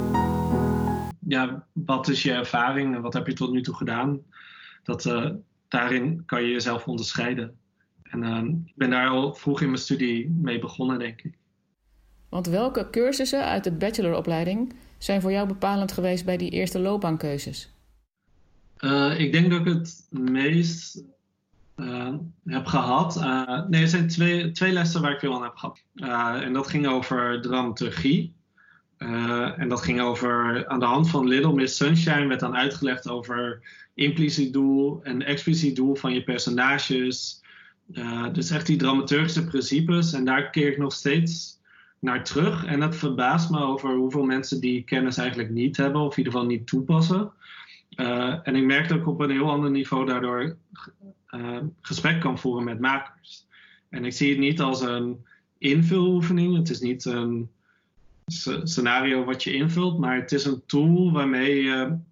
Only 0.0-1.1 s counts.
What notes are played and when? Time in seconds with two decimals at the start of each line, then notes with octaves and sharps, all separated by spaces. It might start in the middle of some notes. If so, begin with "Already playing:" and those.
Already playing: E2 B2 G#3 B3
0.14 E2 A#5
0.50 B2 G#3 B3
0.87 G#5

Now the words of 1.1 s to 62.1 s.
ja, wat is je ervaring en wat heb je tot nu toe gedaan? Dat, uh, daarin kan je jezelf onderscheiden. En uh, ik ben daar al vroeg in mijn studie mee begonnen, denk ik. Want welke cursussen uit de bacheloropleiding zijn voor jou bepalend geweest bij die eerste loopbaankeuzes? Uh, ik denk dat ik het meest uh, heb gehad. Uh, nee, er zijn twee, twee lessen waar ik veel aan heb gehad. en dat ging over dramaturgie. En dat ging over, aan de hand van Little Miss Sunshine werd dan uitgelegd over impliciet doel en expliciet doel van je personages. dus echt die dramaturgische principes. En daar keer ik nog steeds naar terug. En het verbaast me over hoeveel mensen die kennis eigenlijk niet hebben, of in ieder geval niet toepassen. Uh, en ik merk dat ik op een heel ander niveau daardoor gesprek kan voeren met makers. En ik zie het niet als een invuloefening. Het is niet een scenario wat je invult, maar het is een tool waarmee je